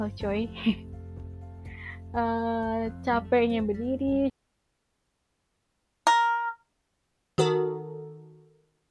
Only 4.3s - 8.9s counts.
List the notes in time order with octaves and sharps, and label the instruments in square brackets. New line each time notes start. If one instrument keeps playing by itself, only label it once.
[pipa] A#4
[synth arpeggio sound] D#3 F#4 A4 A#4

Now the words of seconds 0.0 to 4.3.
loh coy uh, capeknya berdiri